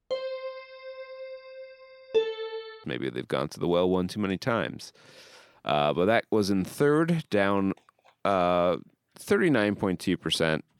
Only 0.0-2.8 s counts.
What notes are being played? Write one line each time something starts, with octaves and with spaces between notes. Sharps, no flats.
C5
A4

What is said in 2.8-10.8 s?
Maybe they've gone to the well one too many times. Uh, but that was in third, down uh, 39.2%,